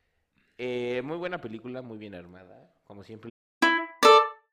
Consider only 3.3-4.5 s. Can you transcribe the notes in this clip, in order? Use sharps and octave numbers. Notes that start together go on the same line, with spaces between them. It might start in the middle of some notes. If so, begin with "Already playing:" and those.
E4
A4 D5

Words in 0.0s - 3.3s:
Eh, muy buena película, muy bien armada. Como siempre